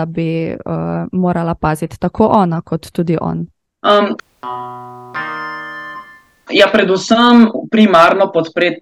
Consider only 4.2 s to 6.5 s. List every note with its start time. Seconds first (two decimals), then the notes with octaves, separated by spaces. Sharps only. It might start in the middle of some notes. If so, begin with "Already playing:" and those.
4.43 B2
5.15 D#3 A#3 D5 C6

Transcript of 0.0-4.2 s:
bi uh, morala paziti, tako ona kot tudi on? Um,